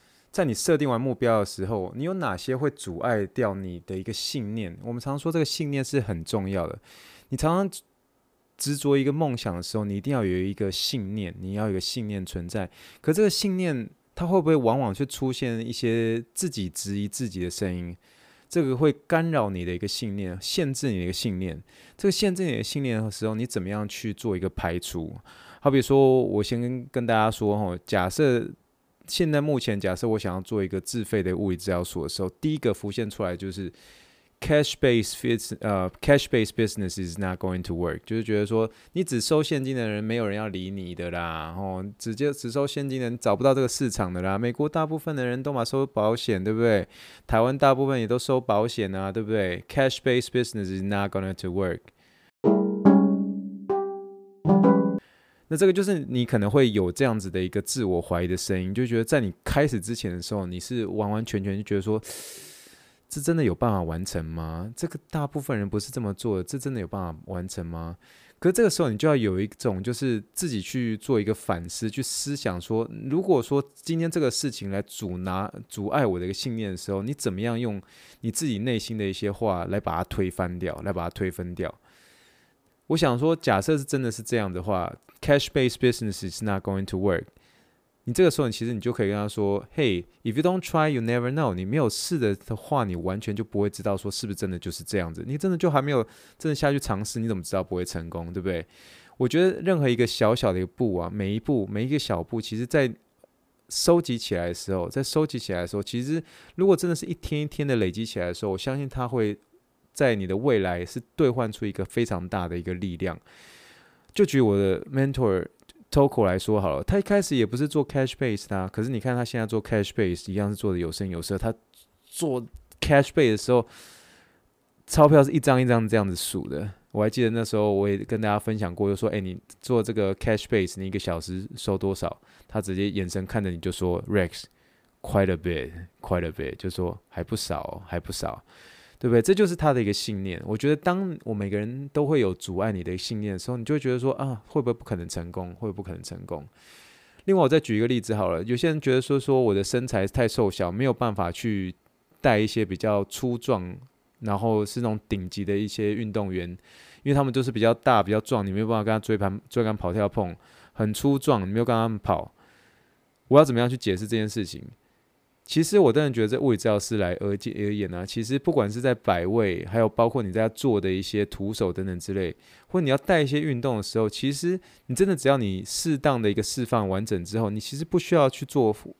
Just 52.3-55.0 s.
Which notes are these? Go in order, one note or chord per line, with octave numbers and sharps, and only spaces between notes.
G3 A3 E4 G#4 A#4
G3 G#3 C#4 D#4
G4
D#3 F3 G3
G3 G#3 C#4 G4 B4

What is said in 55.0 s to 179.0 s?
那这个就是你可能会有这样子的一个自我怀疑的声音，就觉得在你开始之前的时候，你是完完全全就觉得说。这真的有办法完成吗？这个大部分人不是这么做的，这真的有办法完成吗？可是这个时候，你就要有一种，就是自己去做一个反思，去思想说，如果说今天这个事情来阻拿、阻碍我的一个信念的时候，你怎么样用你自己内心的一些话来把它推翻掉，来把它推翻掉？我想说，假设是真的是这样的话，cash-based business is not going to work。你这个时候，你其实你就可以跟他说：“Hey，if you don't try, you never know。你没有试的的话，你完全就不会知道说是不是真的就是这样子。你真的就还没有真的下去尝试，你怎么知道不会成功？对不对？我觉得任何一个小小的一个步啊，每一步每一个小步，其实在收集起来的时候，在收集起来的时候，其实如果真的是一天一天的累积起来的时候，我相信它会在你的未来是兑换出一个非常大的一个力量。就举我的 mentor。Toko 来说好了，他一开始也不是做 cash base 的，可是你看他现在做 cash base 一样是做的有声有色。他做 cash base 的时候，钞票是一张一张这样子数的。我还记得那时候我也跟大家分享过，就说：“哎，你做这个 cash base，你一个小时收多少？”他直接眼神看着你就说：“Rex，quite a bit，quite a bit，就说还不少，还不少。” 对不对？这就是他的一个信念。我觉得，当我每个人都会有阻碍你的信念的时候，你就会觉得说啊，会不会不可能成功？会不会不可能成功？另外，我再举一个例子好了。有些人觉得说，说我的身材太瘦小，没有办法去带一些比较粗壮，然后是那种顶级的一些运动员，因为他们都是比较大、比较壮，你没有办法跟他追盘、追赶、跑、跳、碰，很粗壮，你没有跟他们跑。我要怎么样去解释这件事情？其实我当然觉得，这物理治疗师来而而言呢，其实不管是在摆位，还有包括你在做的一些徒手等等之类，或你要带一些运动的时候，其实你真的只要你适当的一个释放完整之后，你其实不需要去做，